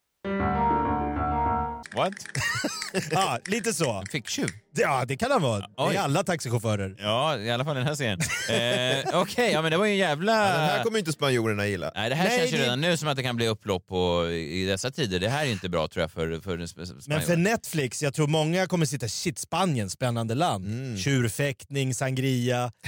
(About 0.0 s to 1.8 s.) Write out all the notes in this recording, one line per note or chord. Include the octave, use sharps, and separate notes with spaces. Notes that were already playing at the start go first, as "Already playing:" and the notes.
G3
D2
A#3
D3
D2
D3
D2
A#3
D2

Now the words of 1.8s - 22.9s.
What? ja, lite så. Ficktjuv? Ja, det kan han vara. Det Oj. är alla taxichaufförer. Ja, i alla fall i den här serien. eh, Okej, ja men det var ju en jävla... Den här kommer inte spanjorerna gilla. Nej, det här Nej, känns ju det- redan nu som att det kan bli upplopp på, i dessa tider. Det här är inte bra tror jag för, för en sp- Men för Netflix, jag tror många kommer sitta shit Spanien, spännande land. Tjurfäktning, sangria,